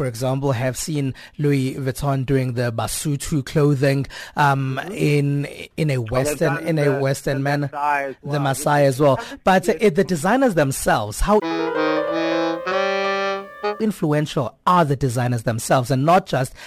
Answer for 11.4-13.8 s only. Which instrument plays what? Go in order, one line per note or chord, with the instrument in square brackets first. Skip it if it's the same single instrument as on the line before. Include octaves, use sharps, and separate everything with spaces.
[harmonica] E3 [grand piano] B4
[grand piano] G#4
A#4
B4
[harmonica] D#3 [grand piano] C5
[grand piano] C#5
D5
[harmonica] E3 [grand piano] D5
[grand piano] D#5
C#5
C5
[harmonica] F#3
[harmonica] G3 [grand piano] C#5
[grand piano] D5
[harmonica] G#3